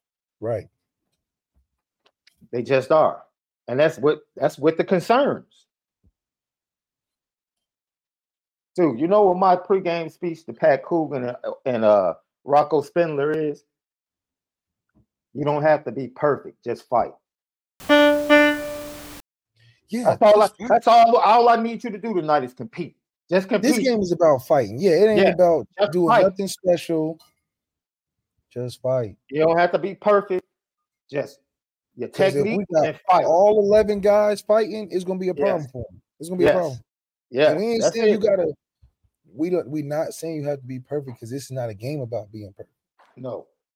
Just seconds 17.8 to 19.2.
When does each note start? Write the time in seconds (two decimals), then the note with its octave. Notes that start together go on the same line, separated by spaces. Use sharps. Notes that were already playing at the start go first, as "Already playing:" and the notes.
17.89 D4
18.30 D4